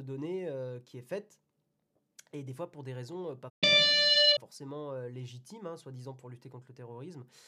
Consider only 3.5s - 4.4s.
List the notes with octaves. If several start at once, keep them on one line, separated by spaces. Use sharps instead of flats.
D5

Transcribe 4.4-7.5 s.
forcément euh, légitimes, hein, soi-disant pour lutter contre le terrorisme.